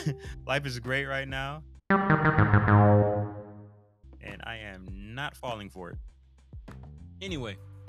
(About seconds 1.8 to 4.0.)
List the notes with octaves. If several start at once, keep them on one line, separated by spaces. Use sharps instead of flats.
G3
D#3
D#3
G#2
G#2
G#2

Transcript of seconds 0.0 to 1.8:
Life is great right now,